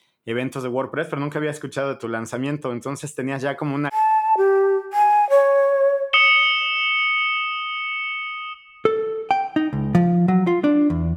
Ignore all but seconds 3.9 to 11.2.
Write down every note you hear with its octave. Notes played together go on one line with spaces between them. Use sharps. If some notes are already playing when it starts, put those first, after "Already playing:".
A5
G4
G#5
C#5
D#6 C#7 E7 G7
A4
G5
D#4
C#2
F3
F#3
F4
D4
E2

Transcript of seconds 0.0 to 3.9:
eventos de WordPress, pero nunca había escuchado de tu lanzamiento, entonces tenías ya como una